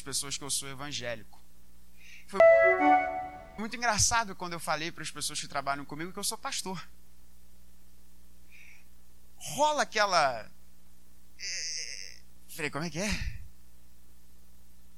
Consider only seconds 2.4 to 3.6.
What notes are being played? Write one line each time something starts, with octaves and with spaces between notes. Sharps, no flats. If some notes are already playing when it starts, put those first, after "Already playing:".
Already playing: E5
C#5
F#4
D4 F#5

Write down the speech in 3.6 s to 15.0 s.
muito engraçado quando eu falei para as pessoas que trabalham comigo que eu sou pastor. Rola aquela. Falei, como é que é?